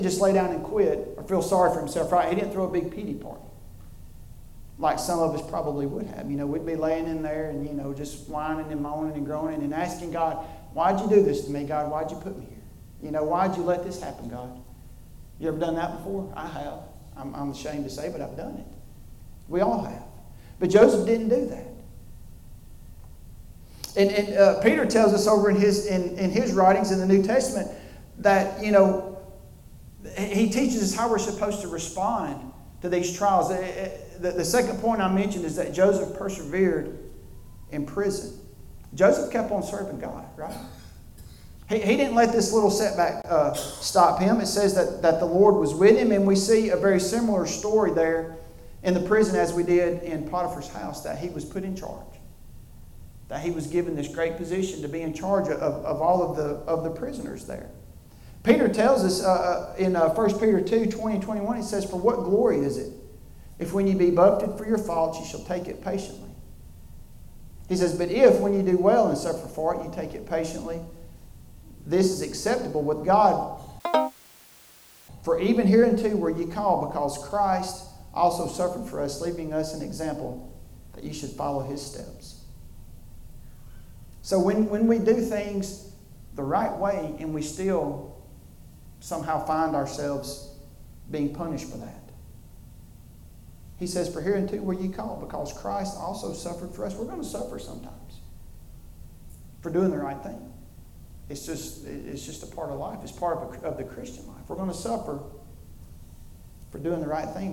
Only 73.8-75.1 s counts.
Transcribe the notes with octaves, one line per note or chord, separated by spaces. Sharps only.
F4
C4 D#4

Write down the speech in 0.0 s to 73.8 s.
just lay down and quit or feel sorry for himself, right? He didn't throw a big pity party like some of us probably would have. You know, we'd be laying in there and, you know, just whining and moaning and groaning and asking God, why'd you do this to me, God? Why'd you put me here? You know, why'd you let this happen, God? You ever done that before? I have. I'm, I'm ashamed to say, but I've done it. We all have. But Joseph didn't do that. And, and uh, Peter tells us over in his, in, in his writings in the New Testament that, you know, he teaches us how we're supposed to respond to these trials. The, the second point I mentioned is that Joseph persevered in prison. Joseph kept on serving God, right? He, he didn't let this little setback uh, stop him. It says that, that the Lord was with him, and we see a very similar story there in the prison as we did in Potiphar's house that he was put in charge. That he was given this great position to be in charge of, of all of the, of the prisoners there. Peter tells us uh, uh in uh, 1 Peter 2 20 and 21, he says, For what glory is it if when you be buffeted for your faults, you shall take it patiently? He says, But if when you do well and suffer for it, you take it patiently, this is acceptable with God.